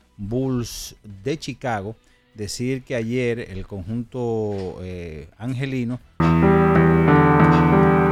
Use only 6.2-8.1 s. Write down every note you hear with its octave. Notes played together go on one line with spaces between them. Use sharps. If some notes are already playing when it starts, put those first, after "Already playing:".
Already playing: E2
G3
E2
D3
E2
G3